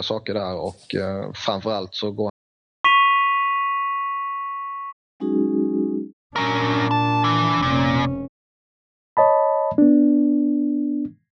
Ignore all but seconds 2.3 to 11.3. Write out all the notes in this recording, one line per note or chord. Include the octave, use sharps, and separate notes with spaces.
C#6 B6 D#7 F7
F#3 G#3 C#4 D#4 F#4 G#4
A#2 C#4 D4 A#4
A5
E3
F1 A#2 C#4
C#5 D#5 A5 B5
B3 D4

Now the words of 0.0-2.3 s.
saker där och uh, framförallt så går